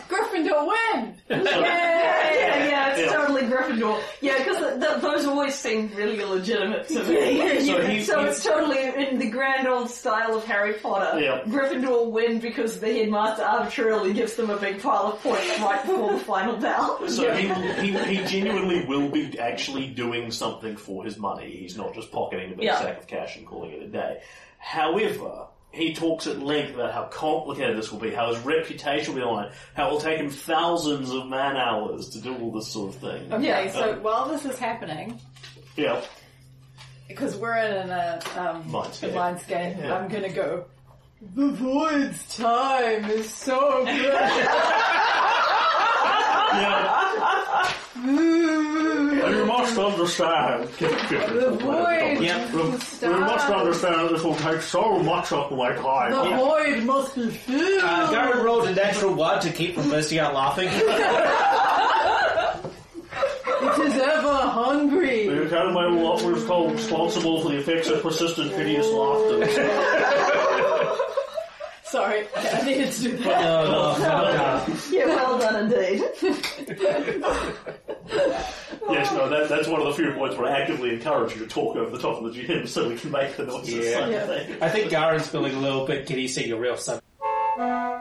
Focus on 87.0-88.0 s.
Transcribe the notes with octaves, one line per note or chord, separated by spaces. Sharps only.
A4 C5 C#5 A5
B3 F5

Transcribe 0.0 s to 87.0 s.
Gryffindor win! Yeah, yeah, yeah, it's Yeah. totally Gryffindor. Yeah, because th- those always seem really illegitimate to me. So so he- he- it's totally in the grand old style of Harry Potter. Yeah. Gryffindor win because the headmaster arbitrarily gives them a big pile of points right before the final bell. So he, he, he genuinely will be actually doing something for his money. He's not just pocketing a big Yeah. sack of cash and calling it a day. However, he talks at length about how complicated this will be, how his reputation will be on it, how it will take him thousands of man hours to do all this sort of thing. Okay, Yeah. so while this is happening, Yeah. because we're in a um, Mindscape. a mindscape, Yeah. I'm gonna go. The void's time is so good. You must understand. The void. Yep. You must understand that this will take so much of my time. The time. void must be filled. Uh, Garen rolled a natural one to keep from bursting out laughing. It is ever hungry. The Academy will offer is called responsible for the effects of persistent hideous laughter. Sorry, I needed to do that. no, no, no, no. Yeah, well done indeed. Yes, no, that, that's one of the few points where I actively encourage you to talk over the top of the GM so we can make the noises. Yeah. Yeah. I think Garen's feeling a little bit giddy seeing your real son